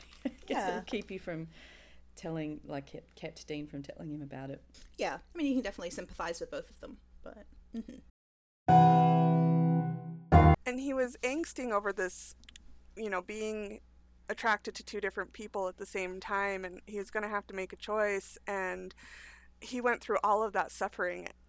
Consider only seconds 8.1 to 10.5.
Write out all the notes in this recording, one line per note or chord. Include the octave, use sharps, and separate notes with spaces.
C3 E3 F#5
D#2 F4 A#4 F5